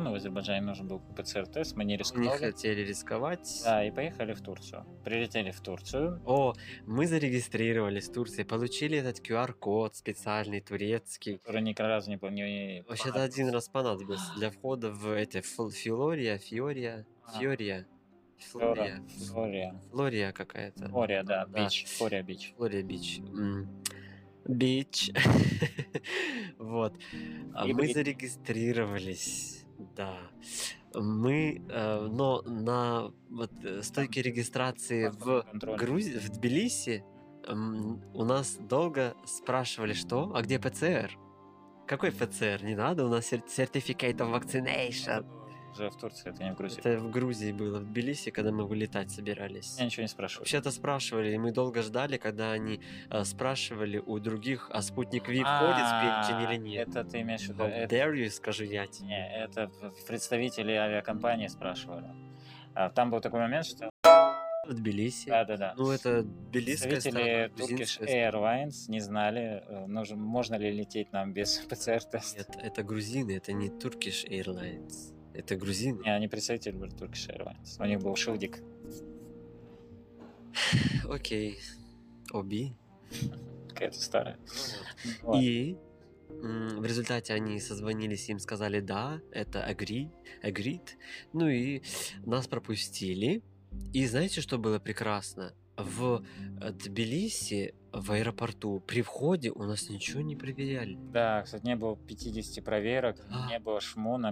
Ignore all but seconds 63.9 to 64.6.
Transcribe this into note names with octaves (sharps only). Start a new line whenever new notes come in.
C#3 E5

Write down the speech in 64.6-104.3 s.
В Тбилиси. Да, да, да. Ну, это тбилисская сторона, Turkish. Airlines не знали, э, нужно- можно ли лететь нам без ПЦР-теста. Нет, это грузины, это не Turkish Airlines. Это грузины. Не, они представители были Turkish Airlines. У них был шилдик. Окей. Оби. Какая-то старая. Вот. И в результате они созвонились, им сказали, да, это agree, agreed. Ну и нас пропустили. И знаете, что было прекрасно? В э, Тбилиси, в аэропорту, при входе у нас ничего не проверяли. Да, кстати, не было 50 проверок, А. не было шмона,